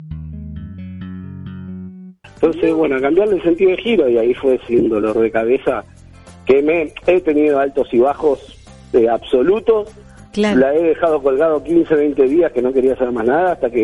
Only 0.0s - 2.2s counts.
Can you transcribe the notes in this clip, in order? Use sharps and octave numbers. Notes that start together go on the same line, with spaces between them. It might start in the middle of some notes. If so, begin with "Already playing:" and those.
Already playing: D#3
D#2
G#3
F#2
F#3
F#2
C#3
F#2
F#3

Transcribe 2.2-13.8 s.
Entonces, bueno, cambiarle el sentido de giro y ahí fue sin dolor de cabeza que me he tenido altos y bajos eh, absolutos. Claro. La he dejado colgado 15, 20 días que no quería hacer más nada hasta que,